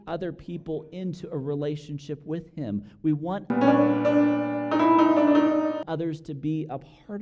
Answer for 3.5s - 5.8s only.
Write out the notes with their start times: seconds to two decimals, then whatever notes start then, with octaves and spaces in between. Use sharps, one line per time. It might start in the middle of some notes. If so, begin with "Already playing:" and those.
Already playing: A#2 G3 B3
3.61 C#4
3.67 D4
4.05 D4
4.71 D#4
4.79 E4
4.99 D#4
5.16 D4
5.27 D4
5.35 D#4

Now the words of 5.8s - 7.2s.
others to be a part